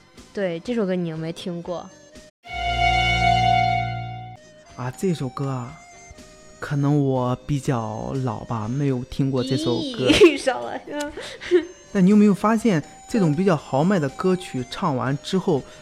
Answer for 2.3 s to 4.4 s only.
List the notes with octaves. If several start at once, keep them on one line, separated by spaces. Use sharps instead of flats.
A#1 F5 F#5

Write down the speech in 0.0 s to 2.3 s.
对，这首歌你有没有听过？